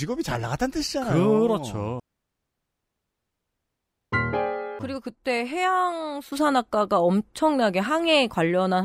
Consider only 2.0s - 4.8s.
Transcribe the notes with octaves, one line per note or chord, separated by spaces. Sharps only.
D#1 C6 F6 B6
G#4 C5 D5 G5 G#5